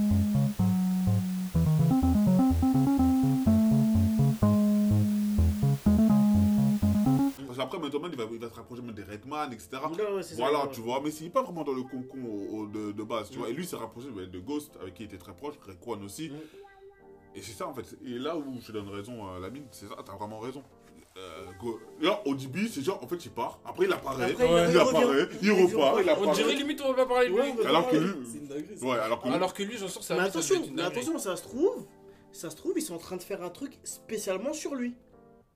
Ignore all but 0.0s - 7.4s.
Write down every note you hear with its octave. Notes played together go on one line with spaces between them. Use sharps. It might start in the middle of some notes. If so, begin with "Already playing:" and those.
Already playing: G#3
F#2
C#3
G#2 F#3
G#2
E2 E3
D#3
C#3 E3
C4
E2 C4
G#3
C#3 F#3
C4
E2
C4
C#3 C4
C#4
E2 C4
C#3
F#2 A3
C#3
F#2
C#3
G#2 G#3
G#2
E2
C#3
E2 G#3
A3
C#3 G#3
F#2
C#3
F#2 G#3
G#3
C#3 C4
C#4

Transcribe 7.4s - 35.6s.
Parce qu'après, Method Man, il va, il va se rapprocher même des Redman, etc. Ouais, ça, Voilà, tu vois, mais c'est pas vraiment dans le au- au- de, de base, tu vois. Et lui, s'est rapproché de, Ghost, avec qui il était très proche, Rayquan aussi. Et c'est ça, en fait. Et là où je te donne raison, euh, Lamine, c'est ça, t'as vraiment raison. Euh, Là, ODB, c'est genre, en fait, il part, après il apparaît, Après, il- il, il apparaît, il Il repart, il On dirait apparaît. limite on va pas parler de Ouais, lui. va- Alors que lui, dinguerie. ouais, alors que lui, Alors que lui, j'en sors ça. Mais attention, doit être une mais attention, ça se trouve, ça se trouve, ils sont en train de faire un truc spécialement sur lui.